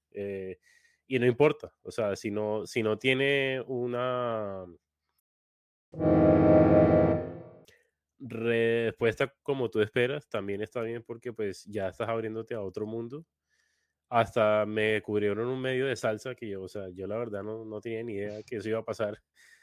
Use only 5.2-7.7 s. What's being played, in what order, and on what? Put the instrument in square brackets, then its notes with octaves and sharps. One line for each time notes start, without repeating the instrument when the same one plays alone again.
[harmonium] F2 G#2 B2 D#3 E3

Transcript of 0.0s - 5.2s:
eh, y no importa, o sea, si no, si no tiene una